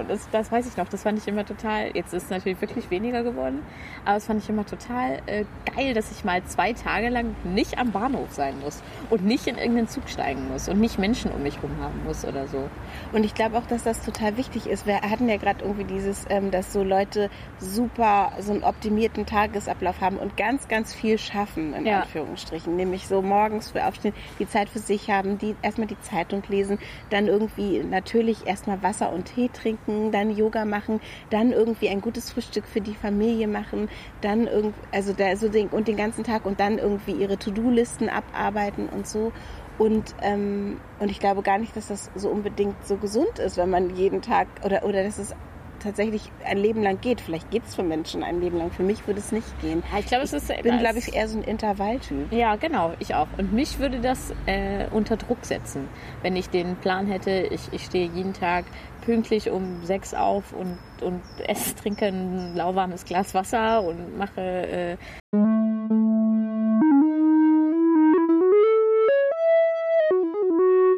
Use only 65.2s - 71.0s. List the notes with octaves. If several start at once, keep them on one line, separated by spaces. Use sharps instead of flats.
G#3
A3
A3
D#4
C#4
D#4
E4
D#4
F#4
E4
E4
F#4
G#4
A4
C#5
E5
D#5
F#4
E4
G#4
F#4
E4
F#4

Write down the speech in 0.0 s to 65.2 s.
Und Das, das weiß ich noch. Das fand ich immer total, jetzt ist es natürlich wirklich weniger geworden, aber das fand ich immer total äh, geil, dass ich mal zwei Tage lang nicht am Bahnhof sein muss und nicht in irgendeinen Zug steigen muss und nicht Menschen um mich rum haben muss oder so. Und ich glaube auch, dass das total wichtig ist. Wir hatten ja gerade irgendwie dieses, ähm, dass so Leute super so einen optimierten Tagesablauf haben und ganz, ganz viel schaffen, in Ja. Anführungsstrichen. Nämlich so morgens früh aufstehen, die Zeit für sich haben, die erstmal die Zeitung lesen, dann irgendwie natürlich erstmal Wasser und Tee trinken, dann Yoga machen, dann irgendwie ein gutes Frühstück für die Familie machen, dann irgendwie, also da so den, und den ganzen Tag und dann irgendwie ihre To-Do-Listen abarbeiten und so. Und, ähm, und ich glaube gar nicht, dass das so unbedingt so gesund ist, wenn man jeden Tag oder, oder dass es tatsächlich ein Leben lang geht. Vielleicht geht es für Menschen ein Leben lang. Für mich würde es nicht gehen. Ja, ich glaube, es ist Ich bin, glaube ich, eher so ein Intervalltyp. Ja, genau, ich auch. Und mich würde das äh, unter Druck setzen, wenn ich den Plan hätte, ich, ich stehe jeden Tag pünktlich um sechs auf und, und esse, trinke ein lauwarmes Glas Wasser und mache äh,